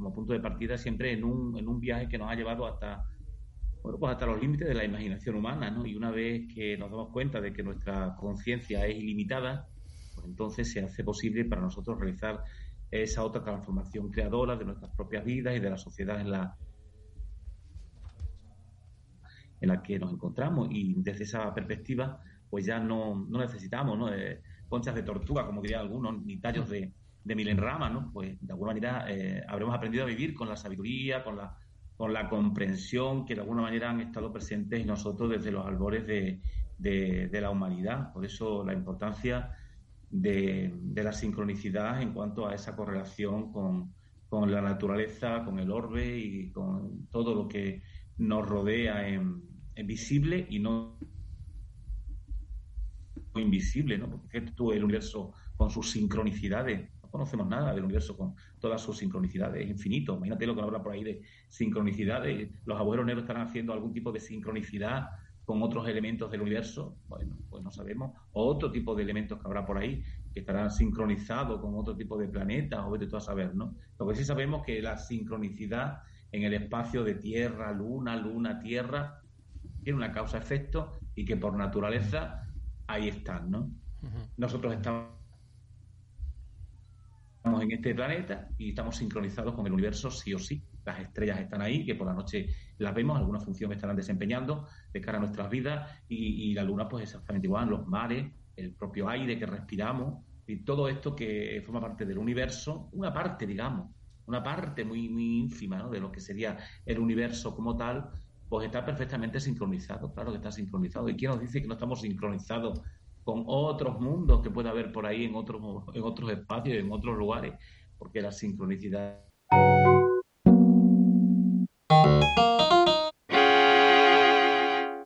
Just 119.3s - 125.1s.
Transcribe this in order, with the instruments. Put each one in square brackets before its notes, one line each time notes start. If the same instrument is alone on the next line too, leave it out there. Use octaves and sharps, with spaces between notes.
[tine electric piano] G2 C#3 F#3 [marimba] F#4 B4 [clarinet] F#5 [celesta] A#5
[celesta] F#4 F#6 [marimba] C6
[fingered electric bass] F#3 A#3 B3
[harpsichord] D#3
D2
G#5
A#3
D#4
F4
D#4
[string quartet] C#4 F4 G#4 F#5 G5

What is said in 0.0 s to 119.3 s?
Como punto de partida siempre en un, en un viaje que nos ha llevado hasta, bueno, pues hasta los límites de la imaginación humana, ¿no? Y una vez que nos damos cuenta de que nuestra conciencia es ilimitada, pues entonces se hace posible para nosotros realizar esa otra transformación creadora de nuestras propias vidas y de la sociedad en la en la que nos encontramos y desde esa perspectiva pues ya no, no necesitamos ¿no? Eh, conchas de tortuga como dirían algunos ni tallos de, de milenrama ¿no? pues de alguna manera eh, habremos aprendido a vivir con la sabiduría con la con la comprensión que de alguna manera han estado presentes en nosotros desde los albores de, de, la humanidad por eso la importancia de, de la sincronicidad en cuanto a esa correlación con, con la naturaleza, con el orbe y con todo lo que nos rodea en visible y no invisible, ¿no? Porque tú el universo con sus sincronicidades, no conocemos nada del universo con todas sus sincronicidades, es infinito. Imagínate lo que habla por ahí de sincronicidades. Los abuelos negros estarán haciendo algún tipo de sincronicidad con otros elementos del universo, bueno, pues no sabemos, o otro tipo de elementos que habrá por ahí que estarán sincronizados con otro tipo de planetas, o vete tú a saber, ¿no? Lo que sí sabemos que la sincronicidad en el espacio de Tierra, Luna, Luna, Tierra, tiene una causa-efecto y que por naturaleza ahí están, ¿no? Nosotros estamos en este planeta y estamos sincronizados con el universo sí o sí. Las estrellas están ahí, que por la noche las vemos, alguna función estarán desempeñando de cara a nuestras vidas y, y la luna pues exactamente igual, los mares, el propio aire que respiramos y todo esto que forma parte del universo, una parte, digamos, una parte muy, muy ínfima ¿no? de lo que sería el universo como tal, pues está perfectamente sincronizado, claro que está sincronizado. ¿Y quién nos dice que no estamos sincronizados con otros mundos que pueda haber por ahí en otros, en otros espacios, en otros lugares? Porque la sincronicidad